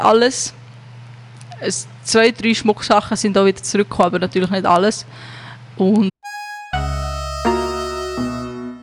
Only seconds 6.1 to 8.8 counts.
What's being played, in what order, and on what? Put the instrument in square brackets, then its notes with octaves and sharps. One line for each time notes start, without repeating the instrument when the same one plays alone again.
[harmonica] G#5
[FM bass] C#2 [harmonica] D#5 E5 [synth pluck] F#5
[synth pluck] A#3 F4 A#5 [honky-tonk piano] F#4
[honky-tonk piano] B2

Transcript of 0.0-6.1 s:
alles. Es, zwei, drei Schmucksachen sind auch wieder zurückgekommen, aber natürlich nicht alles. Und